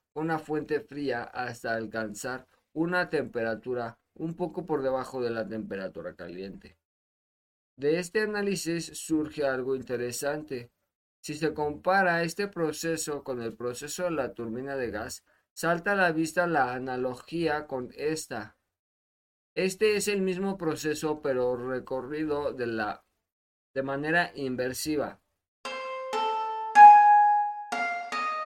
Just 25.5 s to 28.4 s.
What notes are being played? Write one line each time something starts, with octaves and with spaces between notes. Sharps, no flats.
C5
A4
G#5
F5
D#5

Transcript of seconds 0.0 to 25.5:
una fuente fría hasta alcanzar una temperatura un poco por debajo de la temperatura caliente. De este análisis surge algo interesante. Si se compara este proceso con el proceso de la turbina de gas, salta a la vista la analogía con esta. Este es el mismo proceso pero recorrido de, la, de manera inversiva,